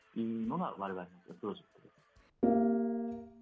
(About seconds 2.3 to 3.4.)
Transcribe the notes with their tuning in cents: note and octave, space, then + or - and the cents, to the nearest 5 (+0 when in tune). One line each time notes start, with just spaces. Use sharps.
A#3 +0 G4 +0 E5 +45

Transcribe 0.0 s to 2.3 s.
いうのが我々のプロジェクトで